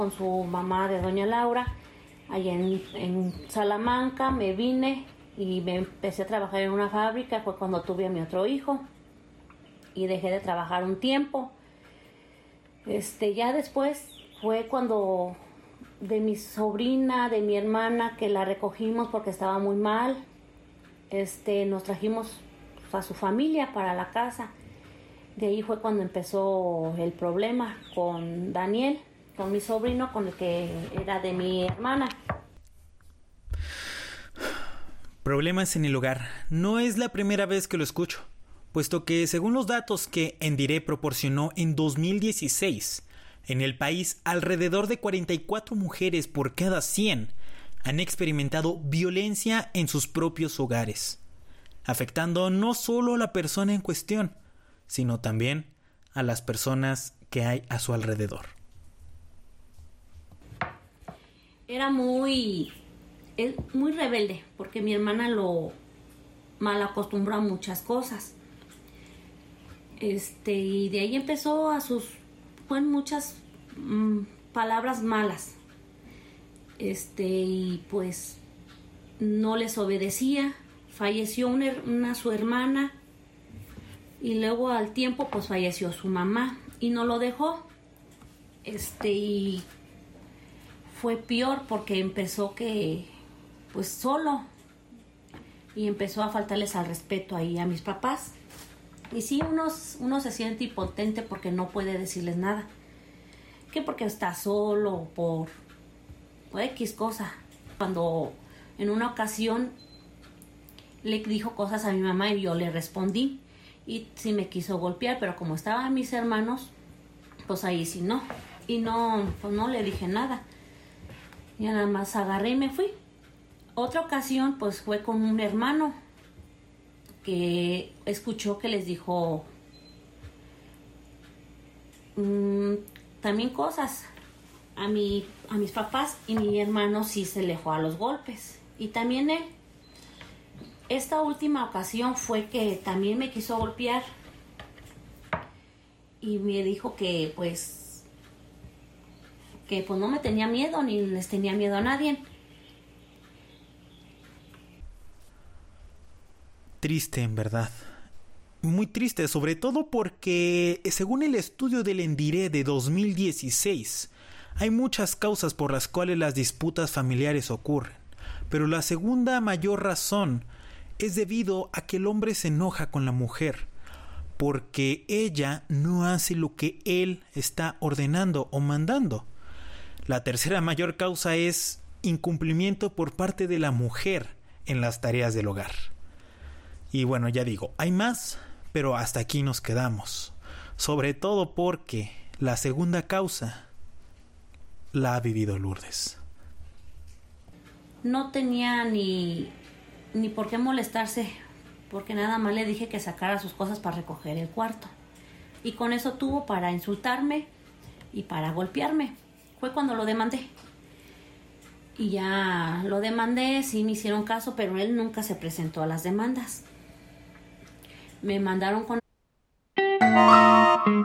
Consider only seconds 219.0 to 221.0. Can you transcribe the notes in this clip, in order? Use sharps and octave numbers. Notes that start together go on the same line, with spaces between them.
G4
A2 F#5 B6
F4 D#5 A#5
C#6 D#6 E6
G#3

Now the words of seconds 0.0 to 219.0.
con su mamá de doña Laura allá en, Salamanca, me vine y me empecé a trabajar en una fábrica, fue cuando tuve a mi otro hijo y dejé de trabajar un tiempo. Este, ya después fue cuando de mi sobrina, de mi hermana, que la recogimos porque estaba muy mal. Este, nos trajimos a su familia para la casa. De ahí fue cuando empezó el problema con Daniel, con mi sobrino, con el que era de mi hermana. Problemas en el hogar. No es la primera vez que lo escucho, puesto que según los datos que Endire proporcionó en 2016, en el país, alrededor de 44 mujeres por cada 100 han experimentado violencia en sus propios hogares, afectando no solo a la persona en cuestión, sino también a las personas que hay a su alrededor. Era muy muy rebelde porque mi hermana lo mal acostumbró a muchas cosas. Este, y de ahí empezó a sus muchas mm, palabras malas. Este, y pues no les obedecía. Falleció una, su hermana y luego al tiempo pues falleció su mamá y no lo dejó. Este, y fue peor porque empezó que pues solo y empezó a faltarles al respeto ahí a mis papás. Y sí, uno, uno se siente impotente porque no puede decirles nada. Que porque está solo por, por X cosa. Cuando en una ocasión le dijo cosas a mi mamá y yo le respondí. Y sí me quiso golpear, pero como estaban mis hermanos, pues ahí sí no. Y no, pues no le dije nada. Ya nada más agarré y me fui. Otra ocasión, pues fue con un hermano que escuchó que les dijo mm, también cosas a, mi, a mis papás y mi hermano sí se le fue a los golpes. Y también él. Esta última ocasión fue que también me quiso golpear y me dijo que pues que pues no me tenía miedo ni les tenía miedo a nadie. Triste, en verdad. Muy triste, sobre todo porque, según el estudio del Endiré de 2016, hay muchas causas por las cuales las disputas familiares ocurren, pero la segunda mayor razón es debido a que el hombre se enoja con la mujer, porque ella no hace lo que él está ordenando o mandando. La tercera mayor causa es incumplimiento por parte de la mujer en las tareas del hogar. Y bueno, ya digo, hay más, pero hasta aquí nos quedamos. Sobre todo porque la segunda causa la ha vivido Lourdes. No tenía ni, ni por qué molestarse, porque nada más le dije que sacara sus cosas para recoger el cuarto. Y con eso tuvo para insultarme y para golpearme. Fue cuando lo demandé. Y ya lo demandé, sí me hicieron caso, pero él nunca se presentó a las demandas me mandaron con